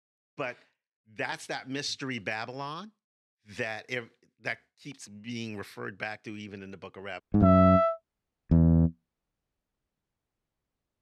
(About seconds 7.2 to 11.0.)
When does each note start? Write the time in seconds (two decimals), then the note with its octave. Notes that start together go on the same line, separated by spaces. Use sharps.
7.34 G#2
7.42 F#2 E5
8.51 E2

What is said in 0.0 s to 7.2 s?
But that's that mystery Babylon that ev- that keeps being referred back to even in the book of